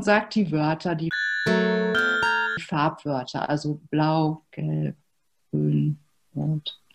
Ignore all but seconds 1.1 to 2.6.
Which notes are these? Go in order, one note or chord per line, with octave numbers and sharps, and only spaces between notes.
F#6 G#6 A6
F#3 A3 A#4
F2 B3 F6 G6 G7
A#5 G6 G#6